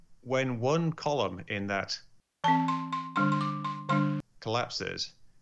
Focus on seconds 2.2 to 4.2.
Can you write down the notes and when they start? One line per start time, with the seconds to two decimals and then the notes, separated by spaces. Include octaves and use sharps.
2.44 E3 C4 A5
2.68 C6
2.93 C6
3.16 D3 G3 D4 C6
3.32 C6
3.41 D6
3.65 C6
3.89 D3 G3 D4 C6